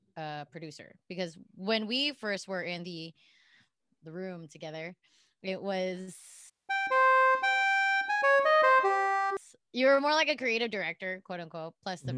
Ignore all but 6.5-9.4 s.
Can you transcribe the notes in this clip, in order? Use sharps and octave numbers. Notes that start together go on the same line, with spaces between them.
G5
C5
G5
G#5
C#5
D#5
C5
G4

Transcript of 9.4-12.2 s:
you were more like a creative director quote unquote plus the Mhm.